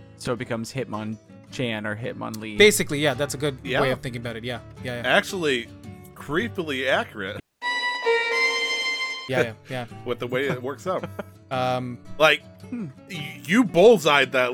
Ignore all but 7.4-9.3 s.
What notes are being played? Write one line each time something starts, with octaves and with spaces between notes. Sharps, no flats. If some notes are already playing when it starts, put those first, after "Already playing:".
B5
A#4
C6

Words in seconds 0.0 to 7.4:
So it becomes Hitmonchan or Hitmonlee. Basically, yeah, that's a good Yeah. way of thinking about it. Yeah, yeah, yeah, Actually, creepily accurate.